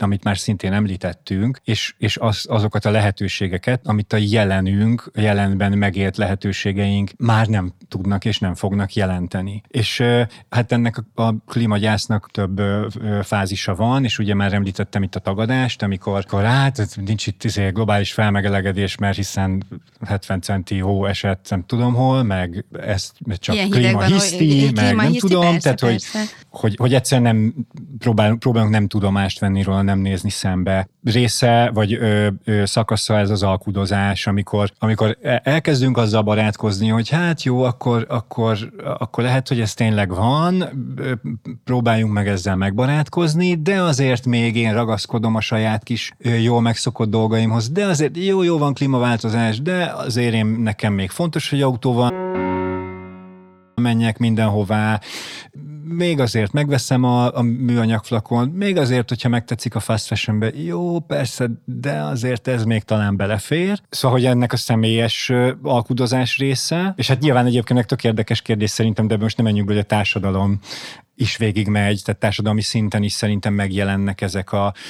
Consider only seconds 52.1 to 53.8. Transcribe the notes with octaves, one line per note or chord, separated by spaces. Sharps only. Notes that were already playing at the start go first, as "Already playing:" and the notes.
Already playing: F#3
F#2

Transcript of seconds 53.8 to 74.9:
menjek mindenhová, még azért megveszem a, a műanyagflakon, még azért, hogyha megtetszik a fast fashionbe, jó, persze, de azért ez még talán belefér. Szóval, hogy ennek a személyes alkudozás része, és hát nyilván egyébként tök érdekes kérdés szerintem, de most nem menjünk hogy a társadalom is végigmegy, tehát társadalmi szinten is szerintem megjelennek ezek a,